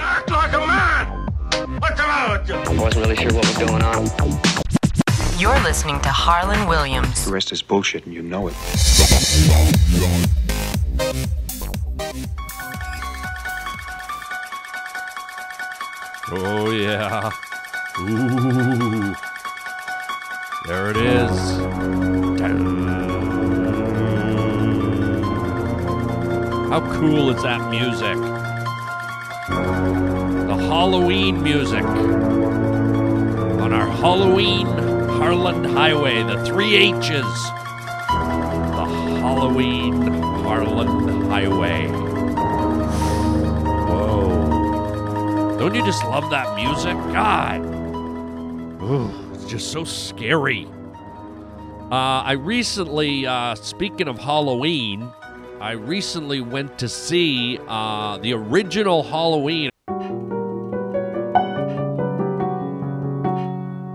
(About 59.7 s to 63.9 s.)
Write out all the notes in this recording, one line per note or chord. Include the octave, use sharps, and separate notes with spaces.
G3 F#4
A#2
G3 A#4
A#2
G3 B4
A#2 C#5
A#2 D5
G3 F#5
C#3 D5
C#3 D5
F#3 B4
F#3 G4
F#3 F#4
C#3
C#3
C#3
F#3 F#4